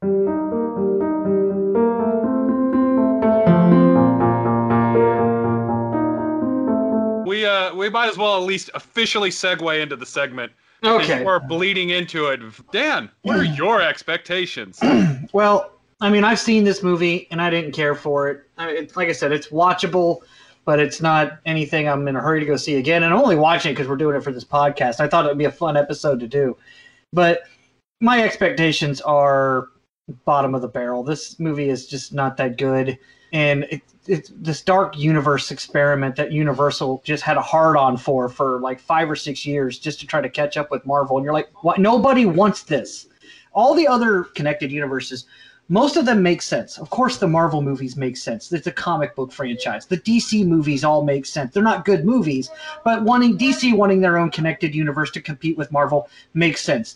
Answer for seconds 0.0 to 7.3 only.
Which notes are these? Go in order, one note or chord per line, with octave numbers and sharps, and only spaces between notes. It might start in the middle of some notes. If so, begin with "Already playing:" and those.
G3
D#4
A#3
G3
D#4
G3
G3
A#3
A3
C4
C4
C4
A3
A3
F3
C4
A#2
A#2
A#2
A#2
A#3
A#2
A#2
A#2
D#4
D#4
C4
A3
A3